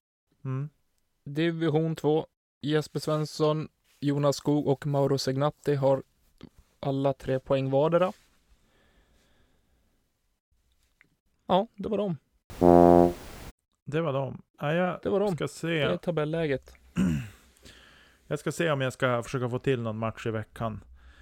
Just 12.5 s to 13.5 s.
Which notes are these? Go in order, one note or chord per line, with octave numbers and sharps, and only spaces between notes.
F2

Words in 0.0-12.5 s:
Mm. Division 2, Jesper Svensson, Jonas Skog och Mauro Segnatti har alla tre poäng vardera. Ja, det var dem.